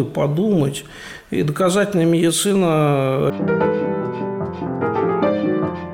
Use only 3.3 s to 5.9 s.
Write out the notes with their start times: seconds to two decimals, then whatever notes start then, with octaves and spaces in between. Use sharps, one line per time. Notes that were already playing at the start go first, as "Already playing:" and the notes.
Already playing: G2
3.39 E3 G3
3.48 A#4
3.60 G#2 A4 B4
3.81 E3 G3
4.01 B2
4.21 G3
4.41 F2
4.61 C3 F3
4.81 A2 G#4 A#4
4.95 G4 A4
5.02 F3
5.09 G#4
5.22 G#2 C5 D5
5.43 D#3 F#3
5.63 F2